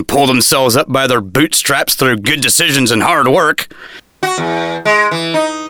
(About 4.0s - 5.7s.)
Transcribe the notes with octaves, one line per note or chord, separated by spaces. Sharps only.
F#4
E2
G#3
E3
D#4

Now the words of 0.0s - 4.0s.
pull themselves up by their bootstraps through good decisions and hard work.